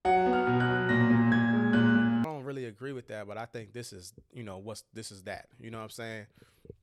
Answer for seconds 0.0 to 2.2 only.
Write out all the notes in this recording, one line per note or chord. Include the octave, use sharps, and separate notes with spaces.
F#3 F#5
B3
F6
B2
F#6
F#3
A#2 A#6
A#2
A#2 G#6
G#3
A#2 F#6
A#2